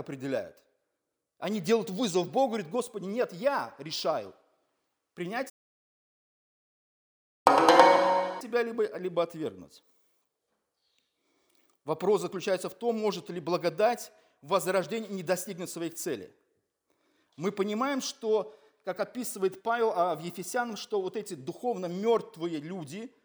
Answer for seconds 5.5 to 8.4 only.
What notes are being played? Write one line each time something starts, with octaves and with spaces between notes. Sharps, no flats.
C#3
E3
F3
F#3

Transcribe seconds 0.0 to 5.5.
определяют. Они делают вызов Богу, говорят, Господи, нет, я решаю, принять